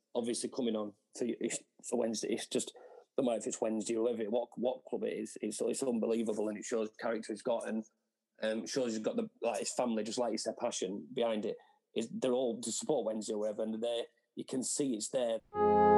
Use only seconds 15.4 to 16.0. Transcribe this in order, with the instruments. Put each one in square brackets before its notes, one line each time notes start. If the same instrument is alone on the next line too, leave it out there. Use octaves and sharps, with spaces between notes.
[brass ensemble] F2 F3 G#3 G#4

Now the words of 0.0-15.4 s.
obviously coming on for for Wednesday, it's just no matter if it's Wednesday or whatever, what what club it is, it's it's unbelievable and it shows the character he's got and um, shows he's got the like his family, just like his their passion behind it. Is they're all to support Wednesday or whatever, and they you can see it's there.